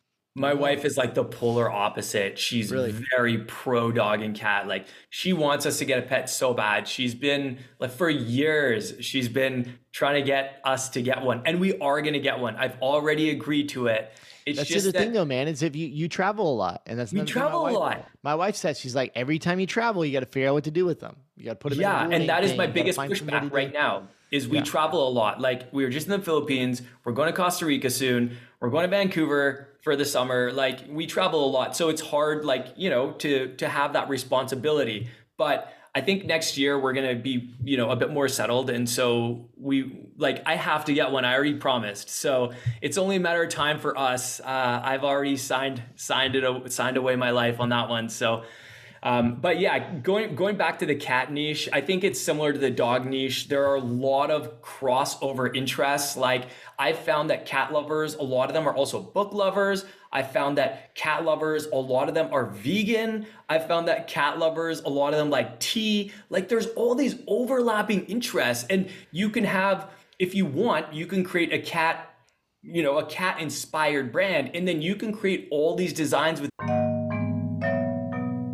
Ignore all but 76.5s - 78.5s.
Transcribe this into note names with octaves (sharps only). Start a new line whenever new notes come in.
G#2 D#3 F#3 A#3
D#5 F#5
G#2 E3 G#3 B3
B2 F#3 B3 C#5 E5
B2 F#3 B3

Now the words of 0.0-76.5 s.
My wife is like the polar opposite. She's really? very pro dog and cat. Like she wants us to get a pet so bad. She's been like for years, she's been trying to get us to get one. And we are going to get one. I've already agreed to it. It's that's just the that thing though, man, is if you, you travel a lot and that's we travel wife, a lot. My wife says she's like, every time you travel, you got to figure out what to do with them. You got to put them in yeah, and that is my biggest pushback right now is we yeah. travel a lot. Like we were just in the Philippines. We're going to Costa Rica soon. We're going to Vancouver for the summer. Like we travel a lot, so it's hard, like you know, to to have that responsibility. But I think next year we're gonna be, you know, a bit more settled, and so we like I have to get one. I already promised, so it's only a matter of time for us. Uh, I've already signed signed it signed away my life on that one. So um, but yeah, going going back to the cat niche, I think it's similar to the dog niche. There are a lot of crossover interests. Like I found that cat lovers, a lot of them are also book lovers. I found that cat lovers, a lot of them are vegan. I found that cat lovers, a lot of them like tea. Like there's all these overlapping interests, and you can have, if you want, you can create a cat you know a cat inspired brand and then you can create all these designs with